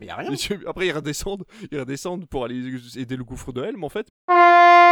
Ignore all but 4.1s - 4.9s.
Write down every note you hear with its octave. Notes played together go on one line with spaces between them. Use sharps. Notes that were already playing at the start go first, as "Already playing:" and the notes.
F4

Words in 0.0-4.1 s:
Mais y a rien. Tu- Après, ils redescendent, ils redescendent pour aller aider le gouffre de Helm, en fait.